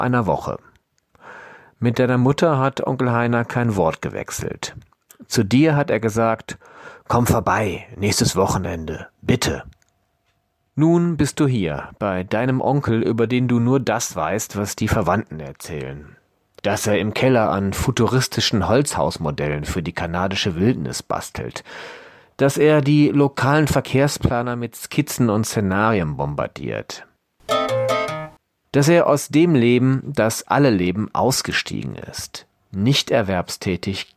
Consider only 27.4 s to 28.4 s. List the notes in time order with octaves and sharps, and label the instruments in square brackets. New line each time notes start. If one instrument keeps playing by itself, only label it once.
[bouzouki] A3 C4 D#4 [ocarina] D5
[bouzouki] A#2 [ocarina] C5
[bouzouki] A3 C4 D#4
D#3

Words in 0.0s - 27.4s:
einer Woche. Mit deiner Mutter hat Onkel Heiner kein Wort gewechselt. Zu dir hat er gesagt, komm vorbei, nächstes Wochenende, bitte. Nun bist du hier, bei deinem Onkel, über den du nur das weißt, was die Verwandten erzählen dass er im Keller an futuristischen Holzhausmodellen für die kanadische Wildnis bastelt, dass er die lokalen Verkehrsplaner mit Skizzen und Szenarien bombardiert,